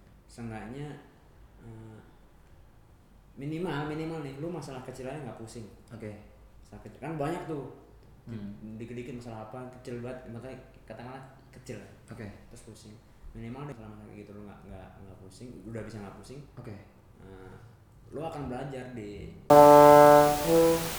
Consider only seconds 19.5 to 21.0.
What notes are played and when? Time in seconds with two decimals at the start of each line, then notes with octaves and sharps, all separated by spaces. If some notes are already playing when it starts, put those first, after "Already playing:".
Already playing: D3
20.46 E3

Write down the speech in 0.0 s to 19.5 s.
Seenggaknya eh, minimal minimal nih lu masalah kecil aja nggak pusing. oke Masalah kecil kan banyak tuh. Hmm. Dikit-dikit masalah apa kecil banget makanya katakanlah kecil oke terus pusing. Minimal deh kalau masalah kayak gitu lu nggak nggak nggak pusing, udah bisa nggak pusing. oke Nah, lu akan belajar di